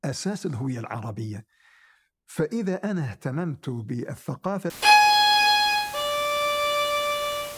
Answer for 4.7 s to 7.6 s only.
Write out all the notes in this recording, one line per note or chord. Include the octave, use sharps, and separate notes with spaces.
G#5
D5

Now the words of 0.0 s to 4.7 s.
أساس الهوية العربية. فإذا أنا اهتممت بالثقافة